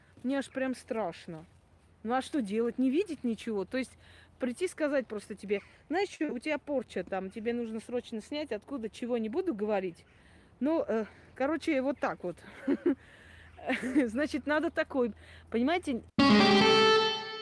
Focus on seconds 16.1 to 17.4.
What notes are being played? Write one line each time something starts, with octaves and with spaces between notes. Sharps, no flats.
C#4
G#3
G4
G4
A4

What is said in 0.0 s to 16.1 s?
мне аж прям страшно. Ну а что делать? Не видеть ничего? То есть прийти сказать просто тебе, знаешь что, у тебя порча там, тебе нужно срочно снять, откуда чего не буду говорить. Ну, э, короче, вот так вот. Значит, надо такой. Понимаете,